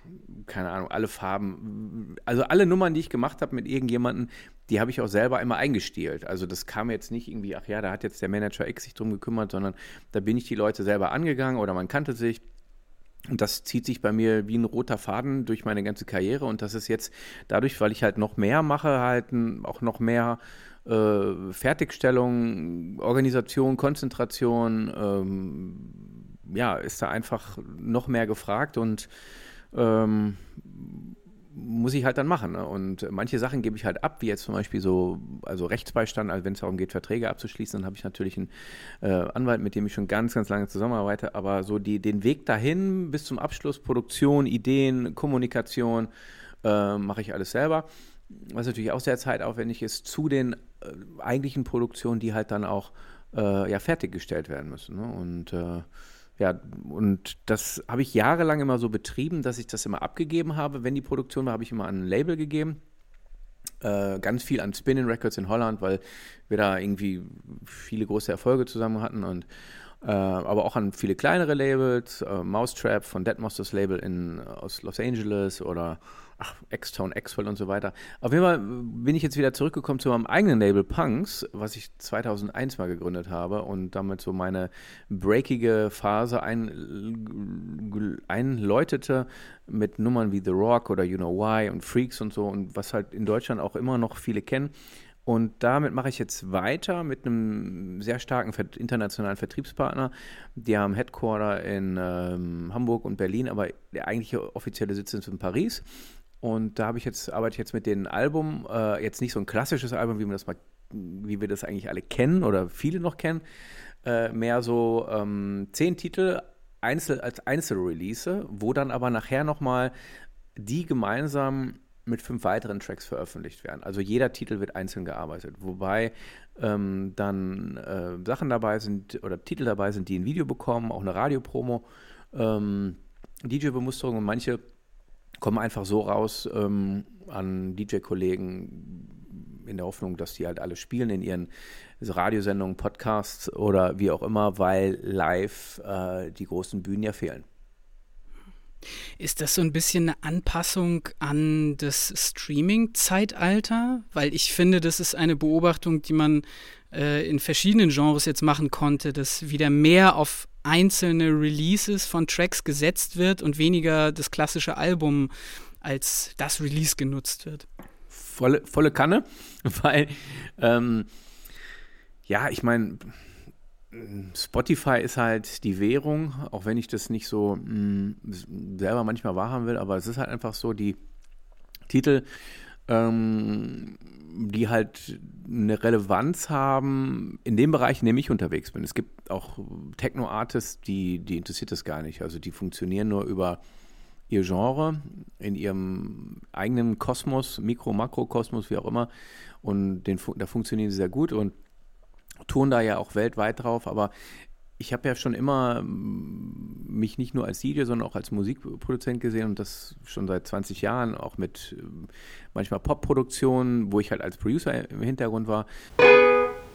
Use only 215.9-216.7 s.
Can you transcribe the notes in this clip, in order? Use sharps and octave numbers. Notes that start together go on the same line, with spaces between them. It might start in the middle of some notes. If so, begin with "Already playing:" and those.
B3 G#4 B4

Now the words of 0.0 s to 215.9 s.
keine Ahnung, alle Farben. Also alle Nummern, die ich gemacht habe mit irgendjemandem, die habe ich auch selber immer eingestielt. Also das kam jetzt nicht irgendwie, ach ja, da hat jetzt der Manager X sich drum gekümmert, sondern da bin ich die Leute selber angegangen oder man kannte sich und das zieht sich bei mir wie ein roter Faden durch meine ganze Karriere. Und das ist jetzt dadurch, weil ich halt noch mehr mache, halt auch noch mehr äh, Fertigstellung, Organisation, Konzentration, ähm, ja, ist da einfach noch mehr gefragt und ähm, muss ich halt dann machen. Ne? Und manche Sachen gebe ich halt ab, wie jetzt zum Beispiel so, also Rechtsbeistand, also wenn es darum geht, Verträge abzuschließen, dann habe ich natürlich einen äh, Anwalt, mit dem ich schon ganz, ganz lange zusammenarbeite. Aber so die, den Weg dahin bis zum Abschluss, Produktion, Ideen, Kommunikation, äh, mache ich alles selber. Was natürlich auch sehr zeitaufwendig ist, zu den äh, eigentlichen Produktionen, die halt dann auch äh, ja, fertiggestellt werden müssen. Ne? Und äh, ja, und das habe ich jahrelang immer so betrieben, dass ich das immer abgegeben habe. Wenn die Produktion war, habe ich immer an ein Label gegeben. Äh, ganz viel an Spinning Records in Holland, weil wir da irgendwie viele große Erfolge zusammen hatten und äh, aber auch an viele kleinere Labels, äh, Mousetrap von Dead Monsters Label in, aus Los Angeles oder ach, X-Tone, X-Fell und so weiter. Auf jeden Fall bin ich jetzt wieder zurückgekommen zu meinem eigenen Label Punks, was ich 2001 mal gegründet habe und damit so meine breakige Phase ein, einläutete mit Nummern wie The Rock oder You Know Why und Freaks und so und was halt in Deutschland auch immer noch viele kennen. Und damit mache ich jetzt weiter mit einem sehr starken internationalen Vertriebspartner. Die haben Headquarter in ähm, Hamburg und Berlin, aber der eigentliche offizielle Sitz ist in Paris. Und da habe ich jetzt, arbeite ich jetzt mit dem Album, äh, jetzt nicht so ein klassisches Album, wie man das mal, wie wir das eigentlich alle kennen oder viele noch kennen, äh, mehr so ähm, zehn Titel einzel, als Einzelrelease, wo dann aber nachher nochmal die gemeinsam mit fünf weiteren Tracks veröffentlicht werden. Also jeder Titel wird einzeln gearbeitet, wobei ähm, dann äh, Sachen dabei sind oder Titel dabei sind, die ein Video bekommen, auch eine Radiopromo, ähm, DJ-Bemusterung und manche kommen einfach so raus ähm, an DJ-Kollegen in der Hoffnung, dass die halt alle spielen in ihren Radiosendungen, Podcasts oder wie auch immer, weil live äh, die großen Bühnen ja fehlen. Ist das so ein bisschen eine Anpassung an das Streaming-Zeitalter? Weil ich finde, das ist eine Beobachtung, die man äh, in verschiedenen Genres jetzt machen konnte, dass wieder mehr auf einzelne Releases von Tracks gesetzt wird und weniger das klassische Album als das Release genutzt wird. Volle, volle Kanne, weil ähm, ja, ich meine, Spotify ist halt die Währung, auch wenn ich das nicht so mh, mm, selber manchmal wahrhaben will, aber es ist halt einfach so, die Titel, ähm, die halt eine Relevanz haben in dem Bereich, in dem ich unterwegs bin. Es gibt auch Techno-Artists, die, die interessiert das gar nicht. Also die funktionieren nur über ihr Genre, in ihrem eigenen Kosmos, Mikro-, Makrokosmos, wie auch immer. Und den, da funktionieren sie sehr gut und tun da ja auch weltweit drauf, aber ich habe ja schon immer mm, mich nicht nur als DJ, sondern auch als Musikproduzent gesehen und das schon seit 20 Jahren, auch mit äh, manchmal Popproduktionen, wo ich halt als Producer im Hintergrund war.